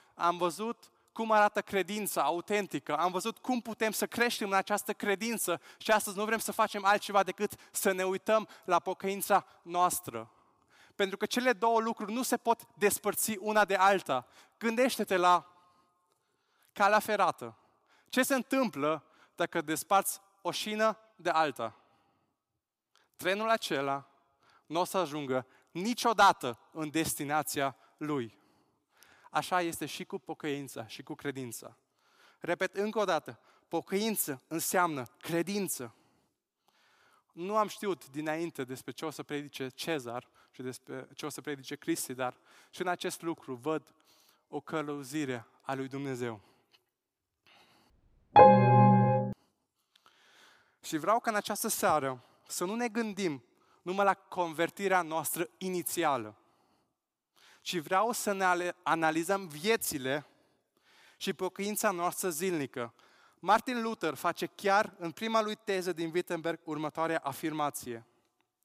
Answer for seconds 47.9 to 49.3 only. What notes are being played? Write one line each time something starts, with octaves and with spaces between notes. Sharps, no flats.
B2 G3 C5 G#5